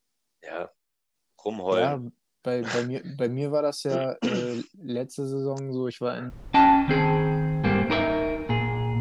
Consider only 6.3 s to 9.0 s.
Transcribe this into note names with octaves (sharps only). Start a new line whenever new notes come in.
C#4 D#5 G5 A5
D#3 C4 G#4
G#2 G3 A#3 C4
D#4 A#4 C#5 E5
A#2 G#4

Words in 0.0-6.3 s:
ja, rumheulen. Ja, bei, bei, mir, bei mir war das ja äh, letzte Saison so, ich war in